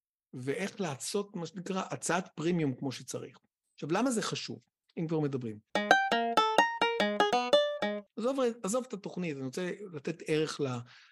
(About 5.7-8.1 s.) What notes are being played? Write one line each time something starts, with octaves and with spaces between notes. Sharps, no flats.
G#3
G5
A#3
A4
A#5
A#4
G#3
G#4
B3
D5
G#3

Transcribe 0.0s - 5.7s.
ואיך לעשות מה שנקרא הצעת פרימיום כמו שצריך. עכשיו, למה זה חשוב, אם כבר מדברים?